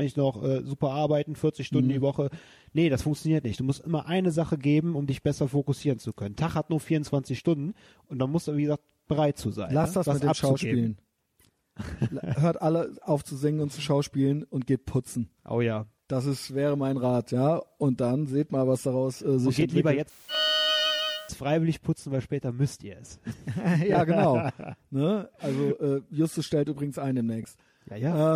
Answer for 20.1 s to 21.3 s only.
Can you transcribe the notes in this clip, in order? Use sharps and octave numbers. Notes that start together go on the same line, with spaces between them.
D#5 F#6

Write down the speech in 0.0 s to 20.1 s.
ich noch äh, super arbeiten, 40 Stunden Mhm. die Woche. Nee, das funktioniert nicht. Du musst immer eine Sache geben, um dich besser fokussieren zu können. Tag hat nur 24 Stunden und dann musst du, wie gesagt, bereit zu sein. Lass ne? das mit dem. Schauspielen. Hört alle auf zu singen und zu schauspielen und geht putzen. Oh ja. Das ist, wäre mein Rat, ja. Und dann seht mal, was daraus äh, sich Und geht lieber entwickelt.